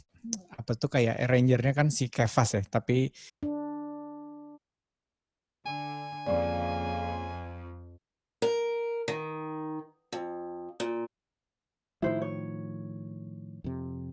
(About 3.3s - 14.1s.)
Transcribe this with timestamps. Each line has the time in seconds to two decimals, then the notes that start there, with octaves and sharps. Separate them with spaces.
3.43 D4
5.66 D3 G#5
6.27 F2 C#3 A#3 D5
8.42 A#4
9.08 D#3
10.12 F2
10.80 A#2
12.02 A2 D#3 F3 E4 C5
12.22 C#5
13.64 F2 C3